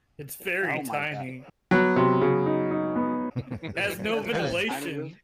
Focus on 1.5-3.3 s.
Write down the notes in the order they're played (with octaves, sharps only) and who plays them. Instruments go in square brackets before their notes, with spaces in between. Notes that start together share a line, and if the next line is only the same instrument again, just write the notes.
[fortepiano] F#3 [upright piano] B3
[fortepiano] C3 [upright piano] F#3
[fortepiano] C#3 [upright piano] F#3
[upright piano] D#4
D#4
B3